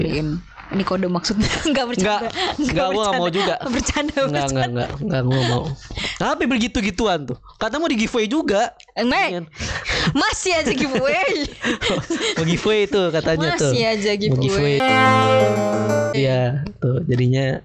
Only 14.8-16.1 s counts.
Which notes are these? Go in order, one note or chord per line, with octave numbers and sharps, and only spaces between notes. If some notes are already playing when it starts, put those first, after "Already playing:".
Already playing: C4
A2
A2
A2
G#3
G#3
A2
D4